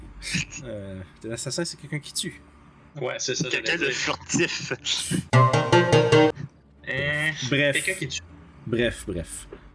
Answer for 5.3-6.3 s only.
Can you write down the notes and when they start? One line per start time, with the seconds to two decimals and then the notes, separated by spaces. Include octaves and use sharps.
5.33 C3
5.53 D#3
5.73 F3
5.93 D#3
6.12 D#3